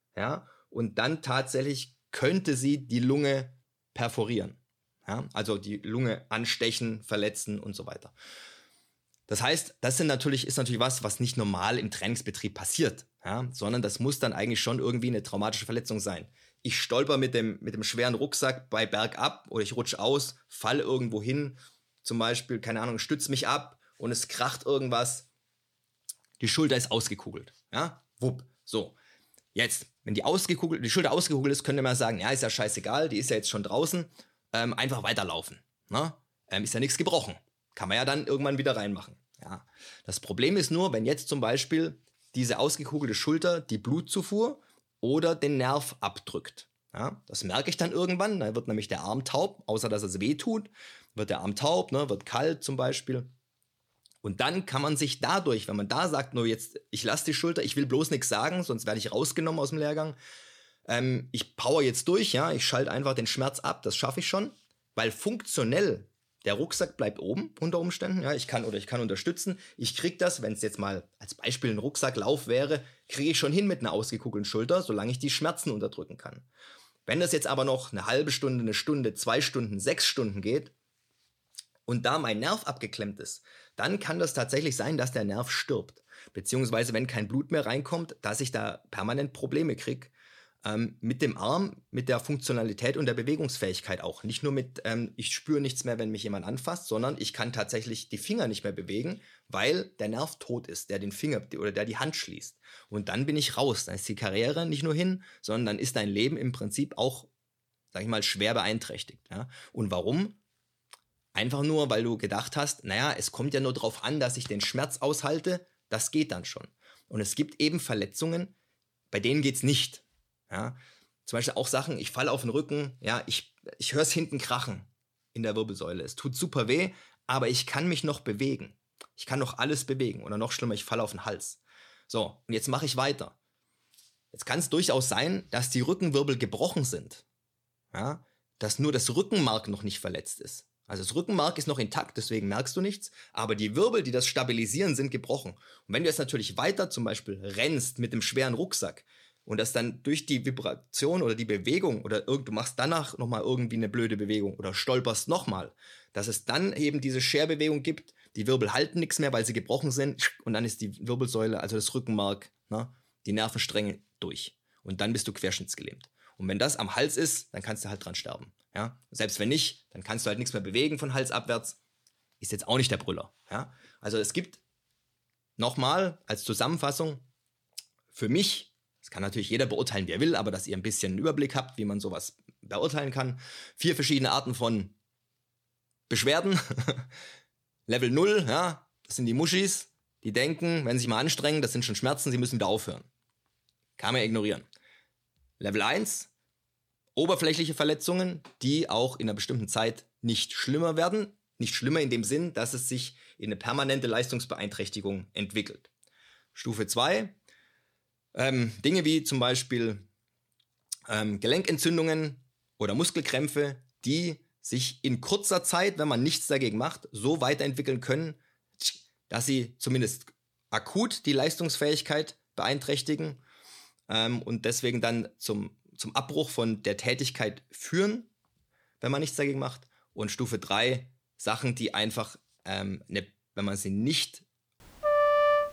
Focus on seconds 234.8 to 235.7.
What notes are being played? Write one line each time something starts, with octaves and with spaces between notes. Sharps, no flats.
D5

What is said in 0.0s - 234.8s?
ja, und dann tatsächlich könnte sie die Lunge perforieren. Ja, also die Lunge anstechen, verletzen und so weiter. Das heißt, das sind natürlich, ist natürlich was, was nicht normal im Trainingsbetrieb passiert, ja, sondern das muss dann eigentlich schon irgendwie eine traumatische Verletzung sein. Ich stolper mit dem, mit dem schweren Rucksack bei Bergab oder ich rutsche aus, falle irgendwo hin, zum Beispiel, keine Ahnung, stütze mich ab und es kracht irgendwas. Die Schulter ist ausgekugelt, ja, wupp, so. Jetzt, wenn die, ausgekugelt, die Schulter ausgekugelt ist, könnte man sagen, ja, ist ja scheißegal, die ist ja jetzt schon draußen, ähm, einfach weiterlaufen. Ne? Ähm, ist ja nichts gebrochen. Kann man ja dann irgendwann wieder reinmachen. Ja. Das Problem ist nur, wenn jetzt zum Beispiel diese ausgekugelte Schulter die Blutzufuhr oder den Nerv abdrückt. Ja, das merke ich dann irgendwann. Da wird nämlich der Arm taub, außer dass es weh tut, wird der Arm taub, ne, wird kalt zum Beispiel. Und dann kann man sich dadurch, wenn man da sagt, nur jetzt, ich lasse die Schulter, ich will bloß nichts sagen, sonst werde ich rausgenommen aus dem Lehrgang. Ähm, ich power jetzt durch, ja, ich schalte einfach den Schmerz ab, das schaffe ich schon, weil funktionell der Rucksack bleibt oben unter Umständen, ja, ich kann oder ich kann unterstützen. Ich krieg das, wenn es jetzt mal als Beispiel ein Rucksacklauf wäre, kriege ich schon hin mit einer ausgekugelten Schulter, solange ich die Schmerzen unterdrücken kann. Wenn das jetzt aber noch eine halbe Stunde, eine Stunde, zwei Stunden, sechs Stunden geht, und da mein Nerv abgeklemmt ist, dann kann das tatsächlich sein, dass der Nerv stirbt. Beziehungsweise, wenn kein Blut mehr reinkommt, dass ich da permanent Probleme krieg. Ähm, mit dem Arm, mit der Funktionalität und der Bewegungsfähigkeit auch. Nicht nur mit, ähm, ich spüre nichts mehr, wenn mich jemand anfasst, sondern ich kann tatsächlich die Finger nicht mehr bewegen, weil der Nerv tot ist, der den Finger oder der die Hand schließt. Und dann bin ich raus. Dann ist die Karriere nicht nur hin, sondern dann ist dein Leben im Prinzip auch, sag ich mal, schwer beeinträchtigt. Ja? Und warum? Einfach nur, weil du gedacht hast, naja, es kommt ja nur darauf an, dass ich den Schmerz aushalte, das geht dann schon. Und es gibt eben Verletzungen, bei denen geht's nicht. Ja? Zum Beispiel auch Sachen, ich falle auf den Rücken, ja, ich, ich höre es hinten krachen in der Wirbelsäule. Es tut super weh, aber ich kann mich noch bewegen. Ich kann noch alles bewegen. Oder noch schlimmer, ich falle auf den Hals. So, und jetzt mache ich weiter. Jetzt kann es durchaus sein, dass die Rückenwirbel gebrochen sind. Ja? Dass nur das Rückenmark noch nicht verletzt ist. Also das Rückenmark ist noch intakt, deswegen merkst du nichts, aber die Wirbel, die das stabilisieren, sind gebrochen. Und wenn du jetzt natürlich weiter zum Beispiel rennst mit dem schweren Rucksack und das dann durch die Vibration oder die Bewegung oder du machst danach nochmal irgendwie eine blöde Bewegung oder stolperst nochmal, dass es dann eben diese Scherbewegung gibt, die Wirbel halten nichts mehr, weil sie gebrochen sind und dann ist die Wirbelsäule, also das Rückenmark, ne, die Nervenstränge durch. Und dann bist du querschnittsgelähmt. Und wenn das am Hals ist, dann kannst du halt dran sterben. Ja? Selbst wenn nicht, dann kannst du halt nichts mehr bewegen von Hals abwärts. Ist jetzt auch nicht der Brüller. Ja? Also es gibt nochmal als Zusammenfassung für mich, kann natürlich jeder beurteilen, wie er will, aber dass ihr ein bisschen einen Überblick habt, wie man sowas beurteilen kann. Vier verschiedene Arten von Beschwerden. Level 0, ja, das sind die Muschis, die denken, wenn sie sich mal anstrengen, das sind schon Schmerzen, sie müssen wieder aufhören. Kann man ignorieren. Level 1, oberflächliche Verletzungen, die auch in einer bestimmten Zeit nicht schlimmer werden. Nicht schlimmer in dem Sinn, dass es sich in eine permanente Leistungsbeeinträchtigung entwickelt. Stufe 2, ähm, Dinge wie zum Beispiel ähm, Gelenkentzündungen oder Muskelkrämpfe, die sich in kurzer Zeit, wenn man nichts dagegen macht, so weiterentwickeln können, dass sie zumindest akut die Leistungsfähigkeit beeinträchtigen ähm, und deswegen dann zum, zum Abbruch von der Tätigkeit führen, wenn man nichts dagegen macht. Und Stufe drei Sachen, die einfach, ähm, ne, wenn man sie nicht